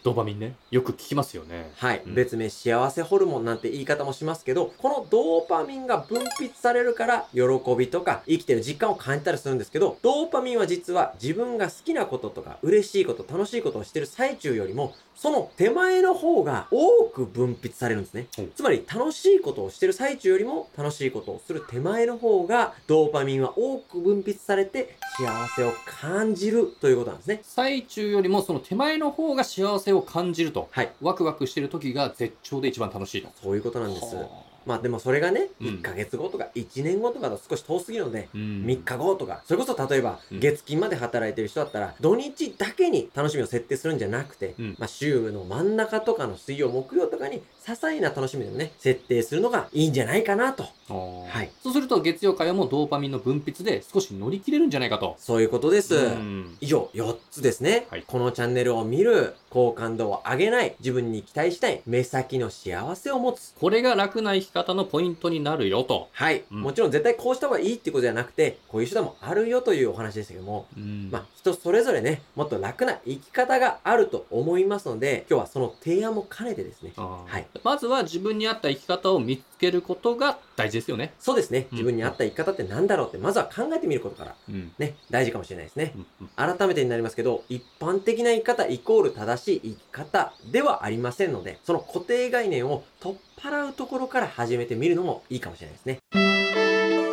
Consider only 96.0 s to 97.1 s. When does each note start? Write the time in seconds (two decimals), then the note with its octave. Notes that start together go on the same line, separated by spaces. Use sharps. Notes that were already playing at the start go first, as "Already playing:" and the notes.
96.14 G3 E5
96.56 E4 A4
96.97 D5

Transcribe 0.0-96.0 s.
ドーパミンね。よく聞きますよね。はい。うん別名幸せホルモンなんて言い方もしますけど、このドーパミンが分泌されるから、喜びとか生きてる実感を感じたりするんですけど、ドーパミンは実は自分が好きなこととか、嬉しいこと、楽しいことをしてる最中よりも、その手前の方が多く分泌されるんですねうん。つまり楽しいことをしてる最中よりも楽しいことをする手前の方がドーパミンは多く分泌されて幸せを感じるということなんですね。最中よりもその手前の方が幸せを感じると。はい。ワクワクしてる時が絶頂で一番楽しいと。そういうことなんです。は まあでもそれがね、うん1ヶ月後とか1年後とかだと少し遠すぎるので、あうん。3日後とか、それこそ例えばうん月金まで働いてる人だったら、土日だけに楽しみを設定するんじゃなくて、うんまあ週の真ん中とかの水曜、木曜とかに、些細な楽しみでもね、設定するのがいいんじゃないかなと。ははい。そうすると月曜火曜もドーパミンの分泌で少し乗り切れるんじゃないかと。そういうことです。うん以上、4つですね。はいこのチャンネルを見る、好感度を上げない、自分に期待したい、目先の幸せを持つ。これが楽な生き方のポイントになるよと。はい。うんもちろん絶対こうした方がいいってことじゃなくて、こういう手段もあるよというお話でしたけども、うんまあ、人それぞれね、もっと楽な生き方があると思いますので、今日はその提案も兼ねてですね。はい。まずは自分に合った生き方を見つけることが大事ですよね。そうですね。うん自分に合った生き方って何だろうって、まずは考えてみることから、うん。ね、大事かもしれないですね。改めてになりますけど、一般的な生き方イコール正しい生き方ではありませんので、その固定概念を取っ払うところから始めてみるのもいいかもしれないですね。